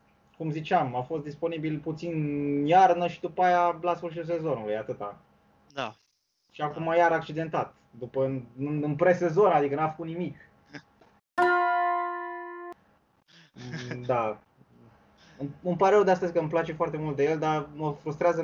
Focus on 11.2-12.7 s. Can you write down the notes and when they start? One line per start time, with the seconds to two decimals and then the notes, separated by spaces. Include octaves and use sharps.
11.38 F4 B5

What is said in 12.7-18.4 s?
Mm, da. Îmi pare rău de astăzi că îmi place foarte mult de el, dar mă frustrează